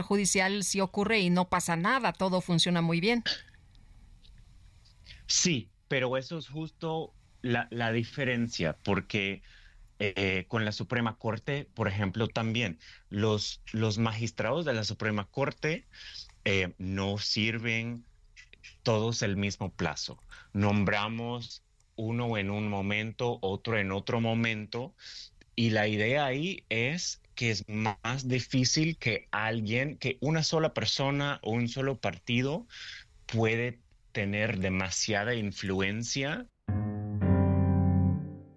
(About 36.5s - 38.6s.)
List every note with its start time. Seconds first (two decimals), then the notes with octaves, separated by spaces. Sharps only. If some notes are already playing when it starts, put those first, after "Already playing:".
36.68 G#2
37.21 F#2 D3 G3 C4